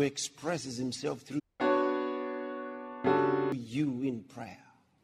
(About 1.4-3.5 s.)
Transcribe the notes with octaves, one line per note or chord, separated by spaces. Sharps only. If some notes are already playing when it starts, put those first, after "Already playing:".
B3 D4 F#4 C#5
C#3 G3 D4 F#4 A4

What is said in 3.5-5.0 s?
you in prayer.